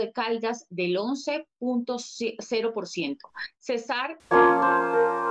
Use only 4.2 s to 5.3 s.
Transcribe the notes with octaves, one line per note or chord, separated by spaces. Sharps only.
F3 A#3 C#4 F4 C#5
C5
A#4